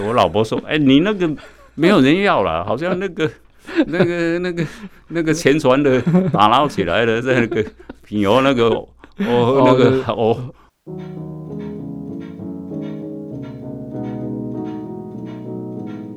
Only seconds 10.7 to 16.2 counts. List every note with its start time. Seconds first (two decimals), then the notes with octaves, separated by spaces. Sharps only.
10.86 D#2 D#3 F#3
11.17 D#2 D#3 F#3
11.47 E2 C#3 G#3
11.78 E2 C#3 G#3
12.08 F#2 E3 A3
12.39 F#2 E3 A3
12.70 D#3 G#3 C#4
13.01 D#3 G#3 C#4
13.30 C#2 B2 A3
13.61 C#2 B2 A3
13.92 C#2 B2 G#3 B3 D#4
14.22 C#2 B2 G#3 B3 D#4
14.54 G#2 E3 A3 D#4 F#4
14.84 G#2 E3 A3 D#4 F#4
15.14 B2 F#3 A3 D#4
15.44 B2 F#3 A3 D#4
15.75 A2 E3 G#3 B3 D#4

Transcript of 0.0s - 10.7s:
我老婆说：“哎，你那个没有人要了，好像那个那个那个那个前传的打捞起来的，在那个品油那个哦那个哦。”